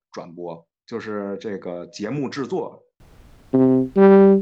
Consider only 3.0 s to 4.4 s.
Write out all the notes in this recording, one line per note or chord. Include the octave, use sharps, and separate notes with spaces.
C3
G3